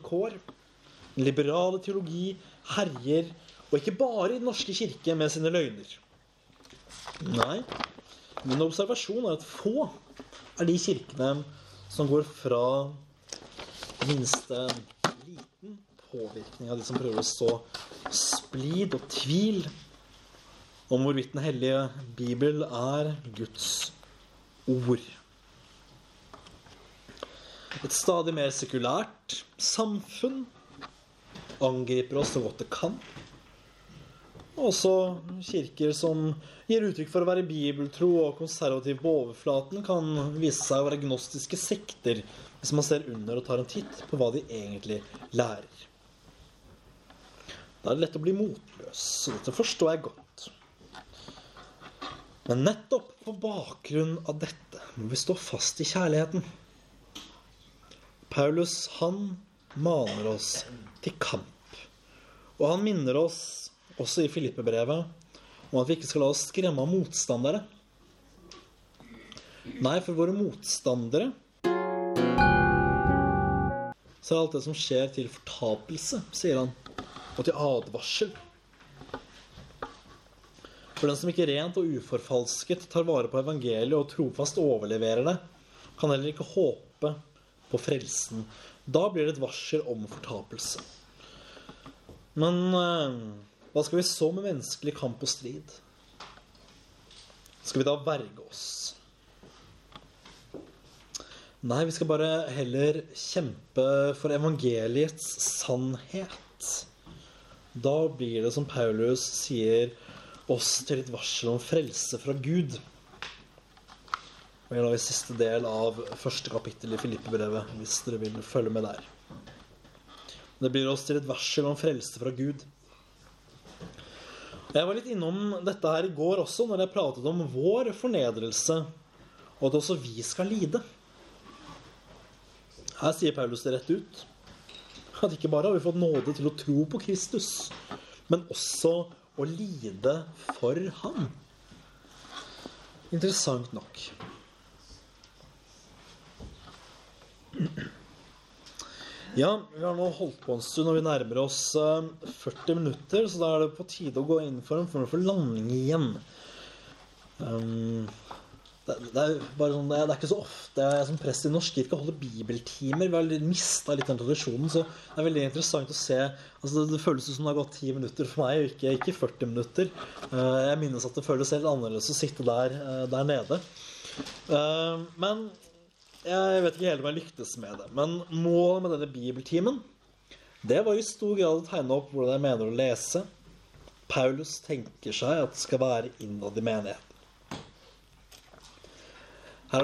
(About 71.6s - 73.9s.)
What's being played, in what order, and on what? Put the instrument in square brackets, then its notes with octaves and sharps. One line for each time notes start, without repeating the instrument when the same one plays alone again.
[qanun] F#3 F4 G#4
[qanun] B2 F3 C#4 [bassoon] E3
[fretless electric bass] F1 C#2 [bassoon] G4 [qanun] G5 [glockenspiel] G#5 F#6
[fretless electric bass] C#2 F#2 C#4
[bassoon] C#4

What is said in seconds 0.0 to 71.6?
kår. Den liberale teologi herjer, og ikke bare i Den norske kirke med sine løgner. Nei, Min observasjon er at få er de kirkene som går fra minste liten påvirkning av de som prøver å så splid og tvil om hvorvidt Den hellige bibel er Guds ord. Et stadig mer sekulært samfunn angriper oss så godt det kan. Også kirker som gir uttrykk for å være bibeltro og konservativ på overflaten, kan vise seg å være gnostiske sekter hvis man ser under og tar en titt på hva de egentlig lærer. Da er det lett å bli motløs, så dette forstår jeg godt. Men nettopp på bakgrunn av dette må vi stå fast i kjærligheten. Paulus, han maner oss til kamp. Og han minner oss også i Filippe-brevet, om at vi ikke skal la oss skremme av motstandere. Nei, for våre motstandere